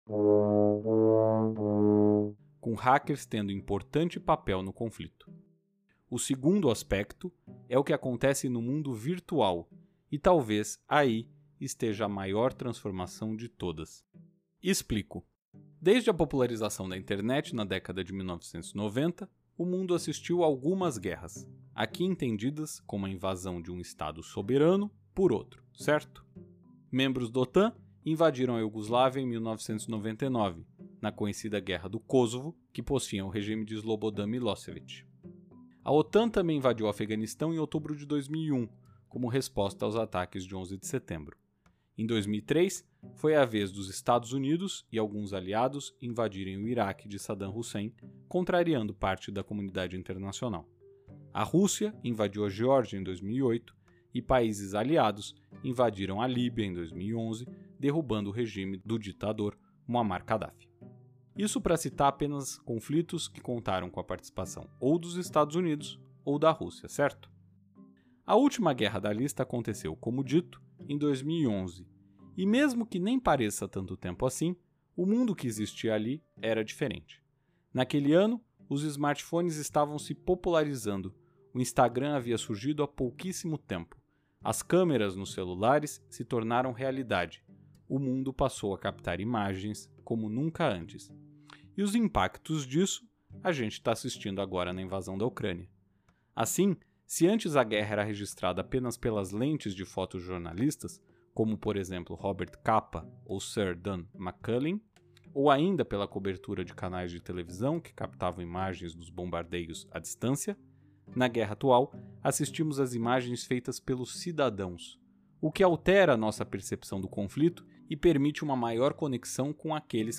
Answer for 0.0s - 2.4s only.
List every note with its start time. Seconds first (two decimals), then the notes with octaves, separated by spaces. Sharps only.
0.10 G#2
0.84 A2
1.58 G#2